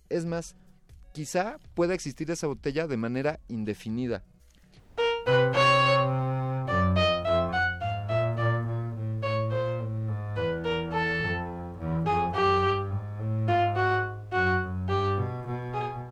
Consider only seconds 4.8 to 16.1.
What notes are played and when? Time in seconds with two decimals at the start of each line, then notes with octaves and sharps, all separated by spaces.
4.98 A#4
5.26 C3 B4
5.54 C3 C#5
6.68 F#2 D5
6.96 F2 D#5
7.25 F2 E5
7.53 F#5
7.81 G#2 F5
8.09 A#2 E5
8.37 A#2 D5
8.66 A#2
8.94 A2
9.23 A2 C#5
9.51 A#2 C5
9.79 A2
10.08 G#2
10.36 E2 B4
10.65 A#4
10.93 A4
11.21 F2
11.78 E2
12.06 F2 G#4
12.35 F#2 G4
12.63 G2
12.91 G#2
13.19 A2
13.47 G#2 F4
13.76 F#4
14.32 F#2 F#4
14.61 F#2
14.89 G2 G4
15.17 B2
15.46 B2
15.74 G#4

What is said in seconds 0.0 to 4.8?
Es más, quizá pueda existir esa botella de manera indefinida.